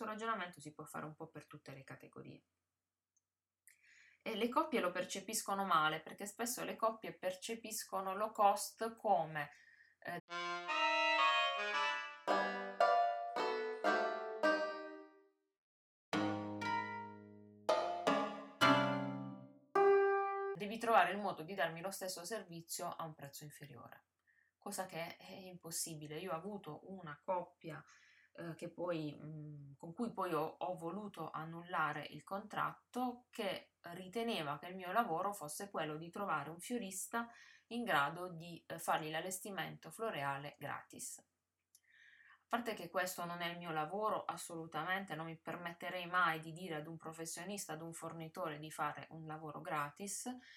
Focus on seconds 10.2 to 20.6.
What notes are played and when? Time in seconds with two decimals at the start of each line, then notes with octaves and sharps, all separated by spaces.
10.31 F3
10.69 D#4 E5 A#5
11.18 C#5 D#5 F5
11.58 G#3
11.73 D4 E4
12.28 G3 B3 F5 G#5
12.80 B4 D5 F5 F#5
13.36 B3 F#4 A4
13.84 A3 F#4 G4 A4 F5
14.43 D#4 G4 D#5
16.13 G#2 D#3
16.61 A#4 B5
17.69 F3 D#5
18.07 G#3 C#4 D5
18.61 C3 G3 C#4 D4 E4 F5
19.75 G4